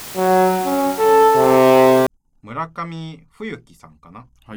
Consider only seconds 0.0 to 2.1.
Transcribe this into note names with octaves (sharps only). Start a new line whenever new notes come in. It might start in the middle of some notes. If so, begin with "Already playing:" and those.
F#3
C#4
A4
C3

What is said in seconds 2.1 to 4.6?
村上冬樹さんかな、はい。